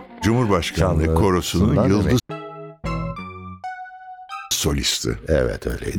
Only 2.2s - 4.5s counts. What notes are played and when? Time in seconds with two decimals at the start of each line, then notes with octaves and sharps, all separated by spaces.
2.29 D#3 G#4 E5
2.84 G#1 B2 E3 C#5 C6 E6
3.16 F#2 D6
3.64 F#5
4.29 G5 D#6 E6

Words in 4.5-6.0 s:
solisti. Evet öyleydi.